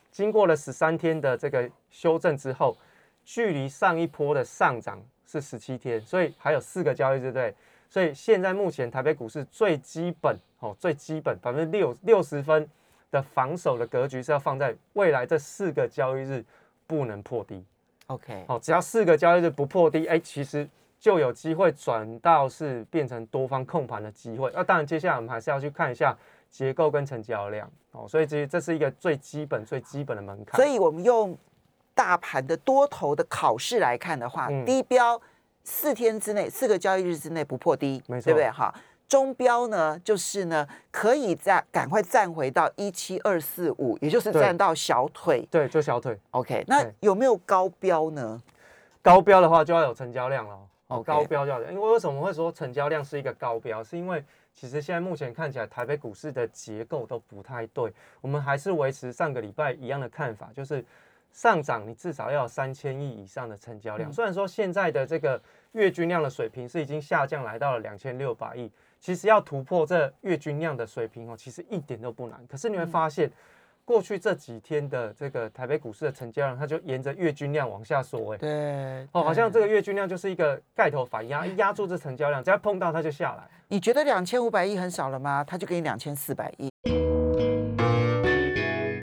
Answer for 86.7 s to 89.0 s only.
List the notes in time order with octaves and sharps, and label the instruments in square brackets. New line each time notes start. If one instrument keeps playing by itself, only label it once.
[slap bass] D#2 A#3 [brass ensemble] D#4 B4
[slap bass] G#1 A#3
[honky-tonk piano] A#2 [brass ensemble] D4 B4
[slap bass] D2 C#3 [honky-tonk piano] F#4 A6
[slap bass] G2 B2 [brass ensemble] E4 G#4